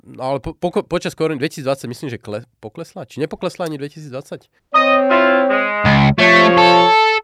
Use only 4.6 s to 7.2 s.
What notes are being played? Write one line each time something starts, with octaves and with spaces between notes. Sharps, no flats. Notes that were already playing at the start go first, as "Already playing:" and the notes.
C4 C#5 D#5
E4 F4
G#3
C#2
C3 F3 A3 C#5
A4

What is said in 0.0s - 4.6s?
Ale po, po, počas korony 2020 myslím, že kle, poklesla? Či nepoklesla ani 2020?